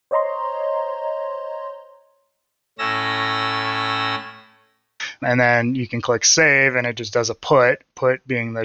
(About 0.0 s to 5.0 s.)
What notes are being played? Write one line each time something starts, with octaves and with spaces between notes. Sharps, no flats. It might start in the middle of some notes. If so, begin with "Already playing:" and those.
C5 C#5 D#5 A#5 C6
A2 C#4 E6 A#6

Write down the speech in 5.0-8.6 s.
And then you can click save and it just does a put, put being the